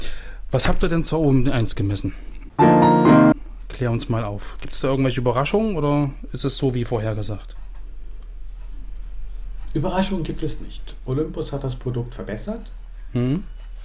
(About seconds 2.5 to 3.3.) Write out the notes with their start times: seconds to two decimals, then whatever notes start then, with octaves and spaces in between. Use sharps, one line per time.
2.58 D3 F3 A#3 D#4 A5
2.82 A#5
3.05 C3 D#3 A#3 D#4 C6